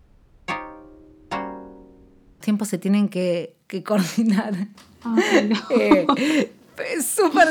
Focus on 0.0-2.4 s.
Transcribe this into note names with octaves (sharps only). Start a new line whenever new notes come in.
D#4 F4 G4 C5 C#5
G3 A#3 C#4 F#4 C5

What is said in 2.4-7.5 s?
tiempos se tienen que, que coordinar. Eh, es súper